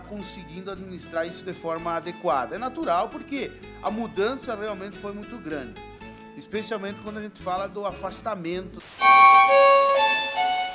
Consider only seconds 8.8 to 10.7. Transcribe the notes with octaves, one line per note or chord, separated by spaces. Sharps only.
G5 C#6
C#5
A5
F#5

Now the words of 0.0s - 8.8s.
conseguindo administrar isso de forma adequada. É natural porque a mudança realmente foi muito grande, especialmente quando a gente fala do afastamento